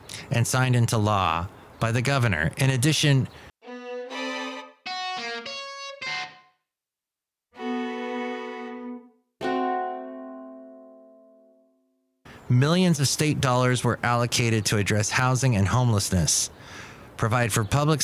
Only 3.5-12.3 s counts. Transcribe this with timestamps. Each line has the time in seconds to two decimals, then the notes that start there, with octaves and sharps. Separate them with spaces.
3.64 B3
4.10 C4 A4 C5 D5 B5 D#6
4.87 F#4
5.18 A#3
5.46 C#5
6.02 F#4 C5
7.56 B3 F#4 A4
9.41 A3 C4 F#4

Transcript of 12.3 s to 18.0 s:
millions of state dollars were allocated to address housing and homelessness, provide for public